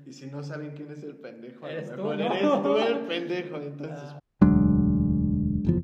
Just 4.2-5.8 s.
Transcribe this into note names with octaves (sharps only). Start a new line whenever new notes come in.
E1 D2 F#3 G#3 D4
F#1 E2 F3